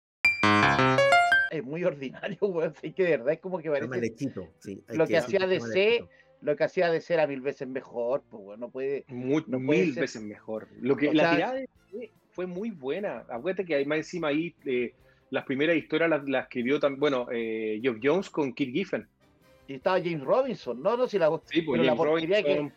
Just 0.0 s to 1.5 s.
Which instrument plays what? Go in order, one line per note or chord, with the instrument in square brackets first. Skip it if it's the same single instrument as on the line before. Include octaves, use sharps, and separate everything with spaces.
[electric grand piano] D7
G#2
C#2
C3
C#5
F5
G6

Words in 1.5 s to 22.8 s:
Es muy ordinario, weón. Sí, que de verdad es como que parece. sí, lo que, hacía DC. Lo que hacía de ser a mil veces mejor, pues weón, no puede. Muy, no mil veces mejor. Lo que, la tirada fue muy buena. Acuérdate que hay más encima ahí. Eh, las primeras historias las, las escribió también, bueno, eh, Geoff Jones con Kit Giffen. Y estaba James Robinson, no, no, si la Sí, pues James Robinson, que...